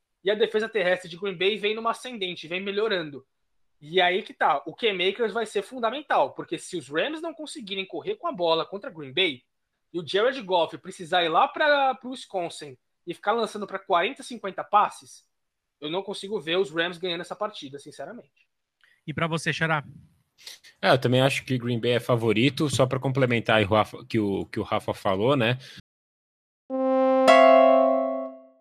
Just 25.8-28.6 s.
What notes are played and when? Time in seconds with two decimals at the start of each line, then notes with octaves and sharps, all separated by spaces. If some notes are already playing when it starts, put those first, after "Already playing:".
26.71 C4
27.28 C#5 E5 F5